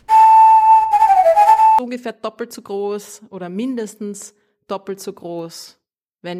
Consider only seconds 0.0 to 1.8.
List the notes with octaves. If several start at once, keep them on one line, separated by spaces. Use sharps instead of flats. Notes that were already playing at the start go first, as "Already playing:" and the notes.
A5
G#5
A5
G5
F#5
E5
G#5
A5
A5